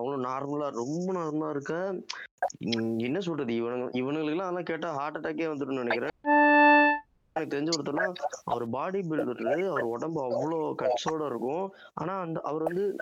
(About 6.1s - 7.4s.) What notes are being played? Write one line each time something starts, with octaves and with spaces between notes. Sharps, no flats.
D4 A5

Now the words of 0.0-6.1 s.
அவங்களும் நார்மலா ரொம்ப நார்மலா இருக்க என்ன சொல்றது? இவனுங்க இவனுங்களுக்குலாம் அதெல்லாம் கேட்டா ஹார்ட் அட்டாக்கே வந்துடும் நினைக்கிறேன்.